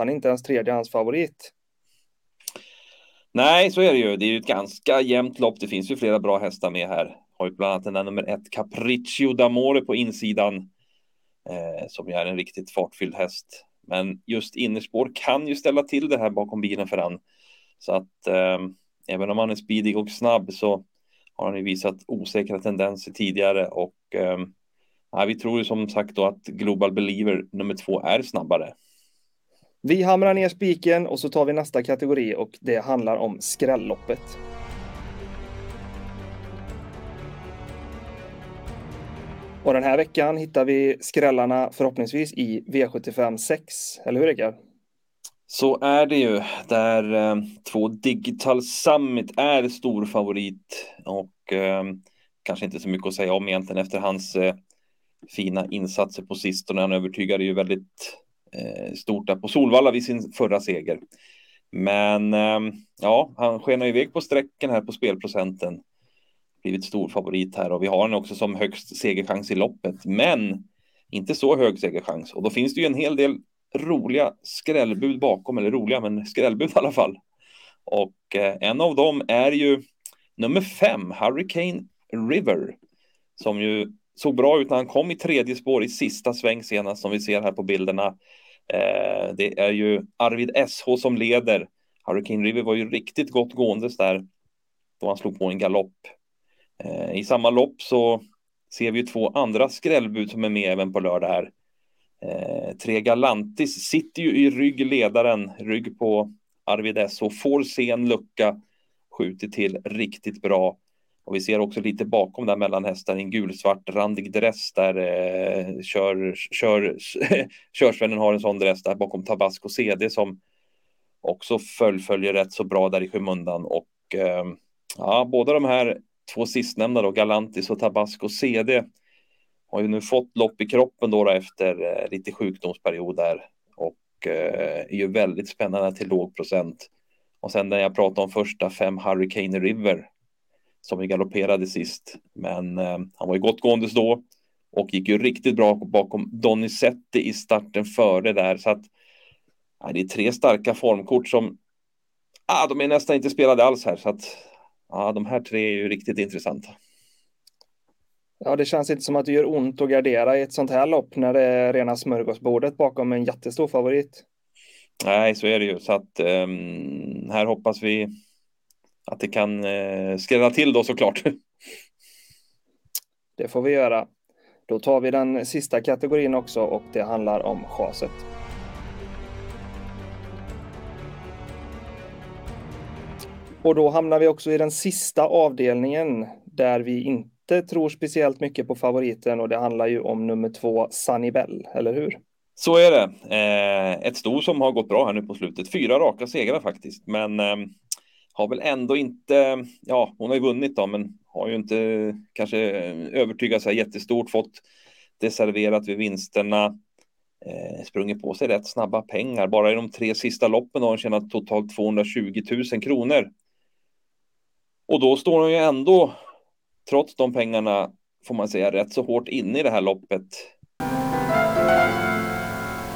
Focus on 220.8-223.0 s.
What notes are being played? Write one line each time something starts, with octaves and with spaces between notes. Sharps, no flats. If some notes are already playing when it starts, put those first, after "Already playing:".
Already playing: C3 D#3 G3 B3 G5
C3
D#3 G3 B3
E5
A2 F5
F3 A3 C4 E5
F#5
A2 F5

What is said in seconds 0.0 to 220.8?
Han är inte ens tredjehandsfavorit. Nej, så är det ju. Det är ju ett ganska jämnt lopp. Det finns ju flera bra hästar med här. Har ju bland annat den där nummer ett Capriccio d'Amore på insidan eh, som ju är en riktigt fartfylld häst. Men just innerspår kan ju ställa till det här bakom bilen för han. Så att eh, även om han är speedig och snabb så har han ju visat osäkra tendenser tidigare och eh, vi tror ju som sagt då att Global Believer nummer två är snabbare. Vi hamrar ner spiken och så tar vi nästa kategori och det handlar om skrälloppet. Och den här veckan hittar vi skrällarna förhoppningsvis i V75 6. Eller hur Rickard? Så är det ju. Där eh, två Digital Summit är stor favorit och eh, kanske inte så mycket att säga om egentligen efter hans eh, fina insatser på sistone. Han övertygade ju väldigt eh, stort där på Solvalla vid sin förra seger. Men eh, ja, han skenar iväg på sträcken här på spelprocenten blivit stor favorit här och vi har den också som högst segerchans i loppet. Men inte så hög segerchans och då finns det ju en hel del roliga skrällbud bakom, eller roliga, men skrällbud i alla fall. Och eh, en av dem är ju nummer fem, Hurricane River, som ju såg bra ut när han kom i tredje spår i sista sväng senast som vi ser här på bilderna. Eh, det är ju Arvid SH som leder. Hurricane River var ju riktigt gott gåendes där då han slog på en galopp. Eh, I samma lopp så ser vi två andra skrällbud som är med även på lördag här. Eh, tre Galantis sitter ju i rygg ledaren, rygg på Arvid S och får se en lucka, skjuter till riktigt bra. Och vi ser också lite bakom där mellan hästar en gulsvart randig dress där eh, kör, kör, körsvännen har en sån dress där bakom Tabasco CD som också fullföljer rätt så bra där i skymundan och eh, ja, båda de här två sistnämnda då, Galantis och Tabasco CD har ju nu fått lopp i kroppen då, då efter eh, lite sjukdomsperiod där och eh, är ju väldigt spännande till låg procent. Och sen när jag pratade om första fem Hurricane River som ju galopperade sist. Men eh, han var ju gottgående då och gick ju riktigt bra bakom Donizetti i starten före där. Så att ja, det är tre starka formkort som ah, de är nästan inte spelade alls här. Så att ja, de här tre är ju riktigt intressanta. Ja, det känns inte som att det gör ont att gardera i ett sånt här lopp när det är rena smörgåsbordet bakom en jättestor favorit. Nej, så är det ju. Så att um, här hoppas vi att det kan uh, skrälla till då såklart. Det får vi göra. Då tar vi den sista kategorin också och det handlar om chaset. Och då hamnar vi också i den sista avdelningen där vi inte tror speciellt mycket på favoriten och det handlar ju om nummer två Bell, eller hur? Så är det. Eh, ett sto som har gått bra här nu på slutet. Fyra raka segrar faktiskt, men eh, har väl ändå inte, ja, hon har ju vunnit då, men har ju inte kanske övertygat sig jättestort, fått det serverat vid vinsterna, eh, sprungit på sig rätt snabba pengar. Bara i de tre sista loppen har hon tjänat totalt 220 000 kronor. Och då står hon ju ändå, trots de pengarna, får man säga, rätt så hårt inne i det här loppet